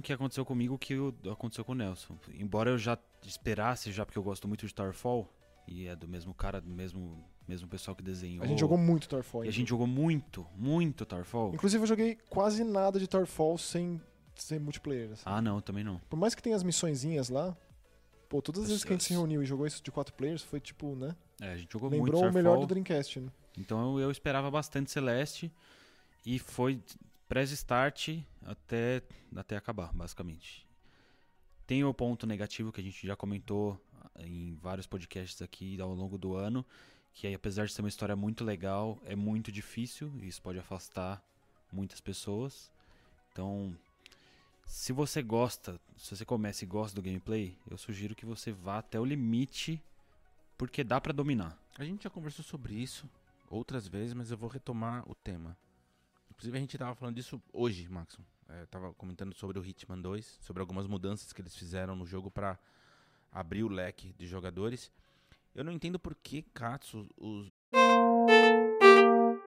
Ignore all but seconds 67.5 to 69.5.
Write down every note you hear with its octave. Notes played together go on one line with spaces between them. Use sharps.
A#3 C5
A4
A#3 G4